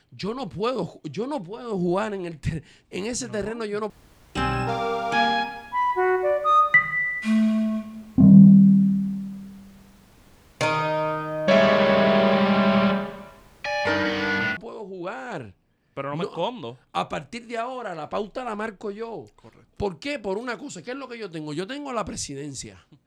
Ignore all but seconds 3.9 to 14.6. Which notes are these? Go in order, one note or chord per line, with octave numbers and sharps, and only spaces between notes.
B1 G3 C4 G#5 E7
A#4 F5 D6
A#3 G#5
B5
F#4
D5
D#6
B6
A3
D#3 G3 C4
D#3 D#4
G3 G#3 C#5 E5
D5 G#5
G2 D#4 A#4 B4 A5
G2 B3
D4
A2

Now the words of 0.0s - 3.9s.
yo no puedo, yo no puedo jugar en el ter- en ese terreno, yo no